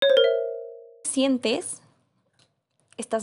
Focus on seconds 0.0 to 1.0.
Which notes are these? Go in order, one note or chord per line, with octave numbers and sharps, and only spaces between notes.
C#5
C5
A#4
E5